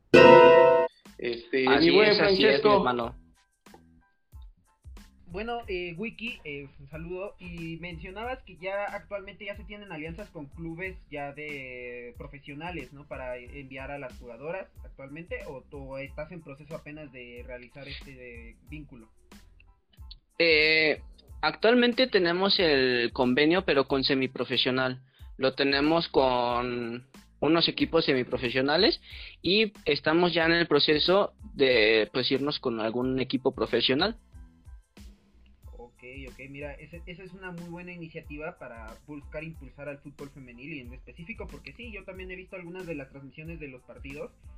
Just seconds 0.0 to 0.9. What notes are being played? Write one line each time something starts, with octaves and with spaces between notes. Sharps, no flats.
B4 C5 E5 A#5